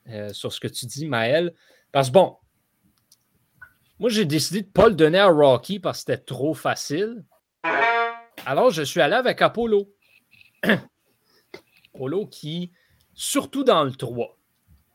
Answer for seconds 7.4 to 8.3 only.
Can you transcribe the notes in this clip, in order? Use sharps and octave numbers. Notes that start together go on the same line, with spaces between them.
E3
F2
C#3
A#3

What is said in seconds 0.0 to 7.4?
sur ce que tu dis, Maël. Parce que bon, moi j'ai décidé de ne pas le donner à Rocky parce que c'était trop facile.